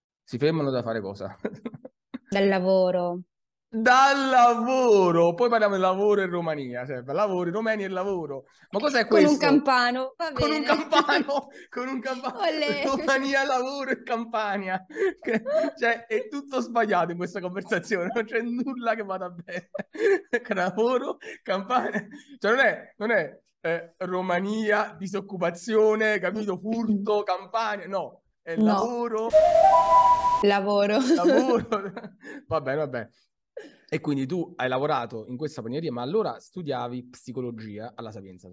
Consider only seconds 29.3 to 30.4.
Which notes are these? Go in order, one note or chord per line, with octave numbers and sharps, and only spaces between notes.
D#5
F5
E5
G5
B5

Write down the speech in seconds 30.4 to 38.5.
lavoro. lavoro. Va bene, va bene. E quindi tu hai lavorato in questa panineria, ma allora studiavi psicologia alla Sapienza, se